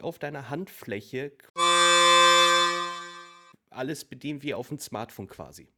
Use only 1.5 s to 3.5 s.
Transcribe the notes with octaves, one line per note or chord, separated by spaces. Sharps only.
F3 C5 D6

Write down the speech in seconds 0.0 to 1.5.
auf deiner Handfläche